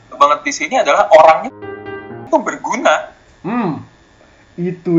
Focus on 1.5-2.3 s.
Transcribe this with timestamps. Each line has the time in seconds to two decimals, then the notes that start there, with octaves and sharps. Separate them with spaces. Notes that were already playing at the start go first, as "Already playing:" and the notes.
Already playing: G#2
1.62 G4
1.86 G4
2.10 A#2